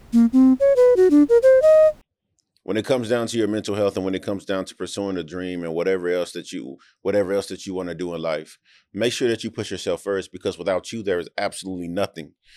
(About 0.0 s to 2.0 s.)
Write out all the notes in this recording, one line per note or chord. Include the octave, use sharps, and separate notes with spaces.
A#3
C4
C#5
B4
F#4
D4
A#4
C5
D#5